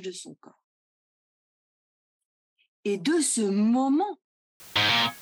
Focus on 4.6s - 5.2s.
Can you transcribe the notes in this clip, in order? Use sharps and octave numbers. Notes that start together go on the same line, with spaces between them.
G#2
A#2